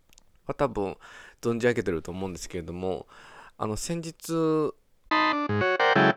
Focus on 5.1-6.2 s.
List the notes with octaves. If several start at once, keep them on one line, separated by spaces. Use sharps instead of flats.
D#4 A5 B5 C6
D4
G#2
F#4 C#5
A#4 C5 D5 F#5 G5
C#3 F#3 G#3 E4 A4 G5